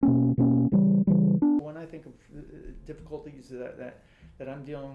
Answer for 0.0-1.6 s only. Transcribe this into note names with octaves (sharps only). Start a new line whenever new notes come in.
B2 A#3 C#4
B2 A#3 C#4
C#3 E3 G3
C#3 E3 G3
B3 D4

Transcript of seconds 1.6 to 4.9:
when I think of uh, difficulties that that that I'm dealing